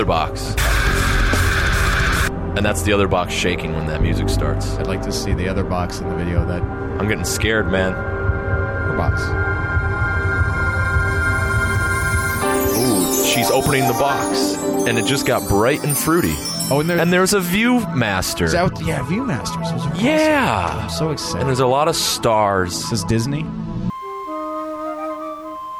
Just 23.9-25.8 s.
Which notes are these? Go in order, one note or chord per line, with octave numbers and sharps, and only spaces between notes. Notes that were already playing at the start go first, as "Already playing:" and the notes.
Already playing: C6
G4
D#4
C6
F5
G5
C6
D6
C6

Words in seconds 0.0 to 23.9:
box. And that's the other box shaking when that music starts. I'd like to see the other box in the video. That I'm getting scared, man. Box. Ooh, she's opening the box, and it just got bright and fruity. Oh, and, there, And there's a Viewmaster. is that, yeah, ViewMasters. Those are awesome. yeah. I'm so And excited. there's a lot of stars. Is this Disney?